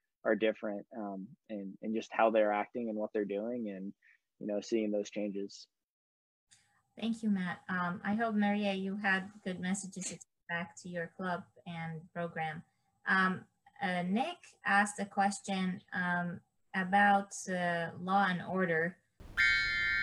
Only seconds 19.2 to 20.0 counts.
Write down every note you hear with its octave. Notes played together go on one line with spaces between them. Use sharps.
F6 G6 A6 A#6 C7 C#7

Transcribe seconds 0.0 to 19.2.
are different um, and and just how they're acting and what they're doing and you know seeing those changes. Thank you, Matt. Um, I hope Maria, you had good messages back to your club and program. Um, uh, Nick asked a question um, about uh, law and order.